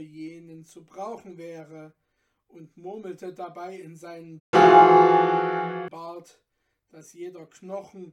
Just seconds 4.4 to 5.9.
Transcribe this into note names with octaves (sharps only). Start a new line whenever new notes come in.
E3 F3 F4 F#4 G#4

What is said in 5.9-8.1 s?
Bart, dass jeder Knochen